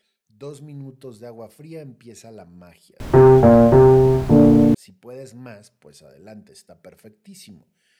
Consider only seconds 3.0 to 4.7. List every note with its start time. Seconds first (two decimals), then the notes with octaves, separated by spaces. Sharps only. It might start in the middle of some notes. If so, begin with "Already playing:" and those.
3.14 C3
3.43 A#2
3.72 C3
4.29 A#2 D3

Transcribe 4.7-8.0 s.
Si puedes más, pues adelante, está perfectísimo.